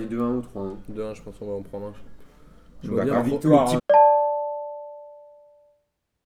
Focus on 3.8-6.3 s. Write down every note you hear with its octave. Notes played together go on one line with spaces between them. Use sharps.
D5 A5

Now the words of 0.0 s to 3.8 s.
dit 2-1 ou 3-1. 2-1, je pense qu'on va en prendre un. Je vois bien Victoire, le petit hein.